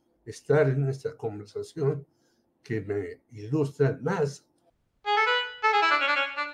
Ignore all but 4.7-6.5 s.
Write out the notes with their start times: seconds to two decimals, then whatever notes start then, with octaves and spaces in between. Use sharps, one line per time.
5.07 G#4
5.17 A4
5.27 B4
5.64 A4
5.73 G#4
5.82 E4
5.91 D4
6.01 C#4
6.08 D4
6.16 C#4
6.37 D4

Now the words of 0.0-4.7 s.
estar en esta conversación que me ilustra más